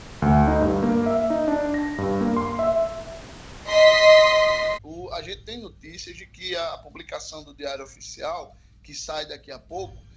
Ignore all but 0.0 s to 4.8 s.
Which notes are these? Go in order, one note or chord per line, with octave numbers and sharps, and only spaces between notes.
D2
D#4
G2
A#3
E5
D#4
D4
A#6
G2
A#3
C6
E5
D#5 C6 B6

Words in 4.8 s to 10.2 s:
O, a gente tem notícias de que a publicação do Diário Oficial, que sai daqui a pouco,